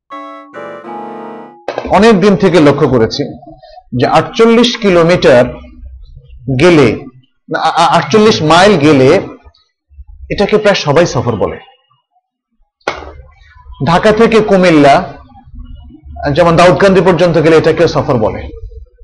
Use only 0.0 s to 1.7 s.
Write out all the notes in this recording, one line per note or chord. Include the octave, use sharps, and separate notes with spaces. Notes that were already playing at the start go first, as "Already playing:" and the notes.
D4 C#5 E5 C#6
A#2 E3 G3 G#3 C4 A4 D5 F#6
D3 F3 A3 B3 D#4 F4 A#4 G#5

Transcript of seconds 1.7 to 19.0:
অনেক দিন থেকে লক্ষ্য করেছি, যে আটচল্লিশ কিলোমিটার গেলে আটচল্লিশ মাইল গেলে এটাকে প্রায় সবাই সফর বলে। ঢাকা থেকে কুমিল্লা যেমন দাউদকান্দি পর্যন্ত গেলে এটাকে সফর বলে।